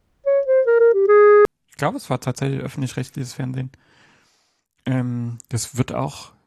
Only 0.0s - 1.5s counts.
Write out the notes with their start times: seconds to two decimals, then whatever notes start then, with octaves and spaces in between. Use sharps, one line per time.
0.26 C#5
0.47 C5
0.66 A#4
0.80 A#4
0.94 G4
1.08 G#4